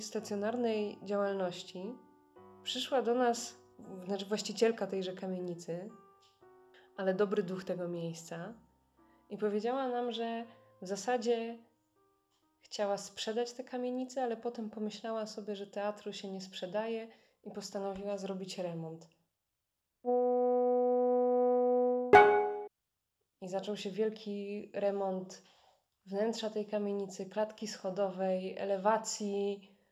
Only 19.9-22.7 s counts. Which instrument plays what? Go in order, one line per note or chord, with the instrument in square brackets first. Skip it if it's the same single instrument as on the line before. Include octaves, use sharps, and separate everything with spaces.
[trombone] B3
[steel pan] G#4 F#5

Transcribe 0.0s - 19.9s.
stacjonarnej działalności przyszła do nas, znaczy właścicielka tejże kamienicy, ale dobry duch tego miejsca, i powiedziała nam, że w zasadzie chciała sprzedać tę kamienicę, ale potem pomyślała sobie, że teatru się nie sprzedaje i postanowiła zrobić remont.